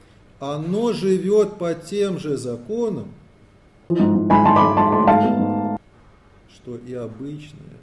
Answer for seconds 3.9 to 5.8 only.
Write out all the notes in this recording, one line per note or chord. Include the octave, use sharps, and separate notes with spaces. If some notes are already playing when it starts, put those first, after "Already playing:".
Already playing: E3 F3
G#2
G#2
G#2 G#5 B5
G#2 A5 C6
B5 D6
G#2
G#2 A5 C6
A3 A5 C6
G#2 F5 A5
B3
G#2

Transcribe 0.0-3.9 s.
Оно живет по тем же законам,